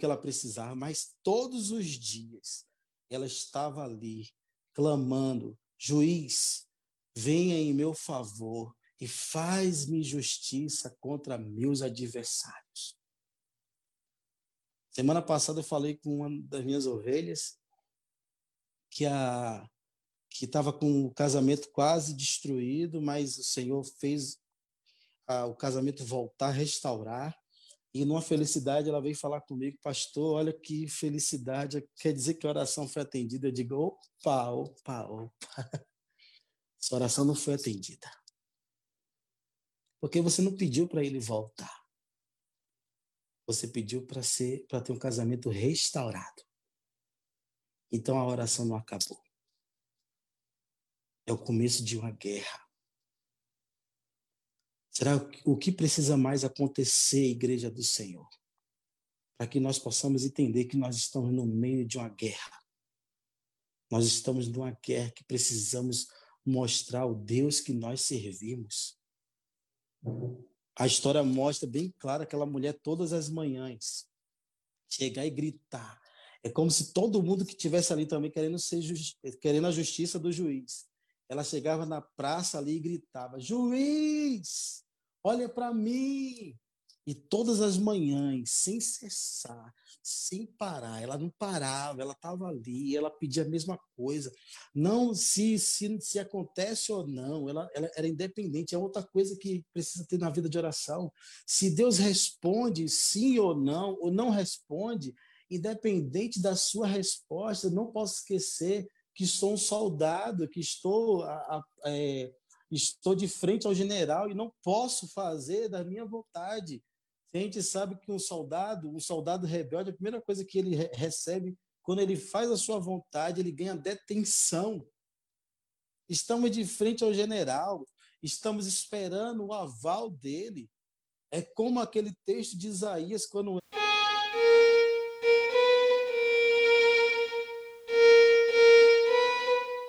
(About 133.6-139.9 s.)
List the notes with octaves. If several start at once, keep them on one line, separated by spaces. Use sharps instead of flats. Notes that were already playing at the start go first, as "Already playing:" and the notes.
G#4
A#4
A#4
B4
A#4
A#4
A#4
B4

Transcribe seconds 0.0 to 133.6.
que ela precisava, mas todos os dias ela estava ali clamando: juiz, venha em meu favor e faz-me justiça contra meus adversários. Semana passada eu falei com uma das minhas ovelhas que a que estava com o casamento quase destruído, mas o Senhor fez a, o casamento voltar, restaurar. E numa felicidade, ela veio falar comigo, pastor, olha que felicidade, quer dizer que a oração foi atendida. Eu digo, opa, opa, opa. Essa oração não foi atendida. Porque você não pediu para ele voltar. Você pediu para ser, para ter um casamento restaurado. Então a oração não acabou. É o começo de uma guerra. Será o que precisa mais acontecer, igreja do Senhor? Para que nós possamos entender que nós estamos no meio de uma guerra. Nós estamos numa guerra que precisamos mostrar o Deus que nós servimos. A história mostra bem claro aquela mulher todas as manhãs chegar e gritar. É como se todo mundo que tivesse ali também querendo ser querendo a justiça do juiz. Ela chegava na praça ali e gritava: "Juiz, olha para mim. E todas as manhãs, sem cessar, sem parar, ela não parava, ela estava ali, ela pedia a mesma coisa. Não se, se, se acontece ou não, ela, ela era independente. É outra coisa que precisa ter na vida de oração. Se Deus responde sim ou não, ou não responde, independente da sua resposta, não posso esquecer que sou um soldado, que estou a, a, é, estou de frente ao general e não posso fazer da minha vontade. A gente sabe que um soldado, um soldado rebelde, a primeira coisa que ele recebe quando ele faz a sua vontade, ele ganha detenção. Estamos de frente ao general, estamos esperando o aval dele. É como aquele texto de Isaías, quando